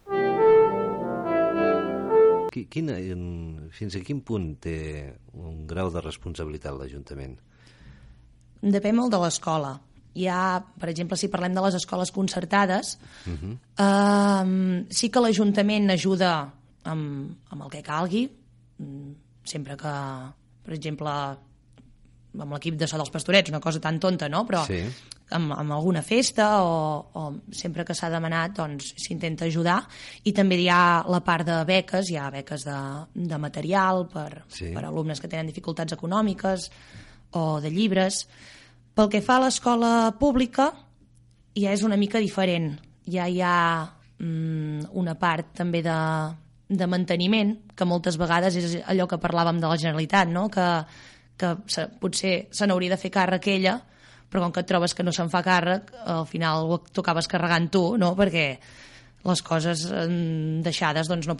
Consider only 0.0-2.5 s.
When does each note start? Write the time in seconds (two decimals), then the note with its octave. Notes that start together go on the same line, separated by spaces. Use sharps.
0.09 C2 A#2 F3 G4
0.38 D2 C3 E3 G3 A4
0.66 A#1 A#2 G3 A4
0.95 C2 A#2 F3
1.23 A1 A2 F3 E4
1.52 F2 D3 G3 E4
1.80 F2 C3 G3
2.08 D2 C3 F3 A4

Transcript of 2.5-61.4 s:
Qui, quina, fins a quin punt té un grau de responsabilitat l'Ajuntament? Depèn molt de l'escola. Hi ha, per exemple, si parlem de les escoles concertades, uh -huh. eh, sí que l'Ajuntament ajuda amb, amb el que calgui, mm, sempre que, per exemple, amb l'equip de so dels pastorets, una cosa tan tonta, no? Però Sí. Amb, amb alguna festa o, o sempre que s'ha demanat doncs s'intenta ajudar i també hi ha la part de beques, hi ha beques de, de material per, Sí. per alumnes que tenen dificultats econòmiques o de llibres. Pel que fa a l'escola pública ja és una mica diferent. Ja hi ha mm, una part també de, de manteniment, que moltes vegades és allò que parlàvem de la Generalitat, no? que, que se, potser se n'hauria de fer càrrec ella, però com que et trobes que no se'n fa càrrec, al final ho tocaves carregant tu, no? perquè les coses eh, deixades doncs, no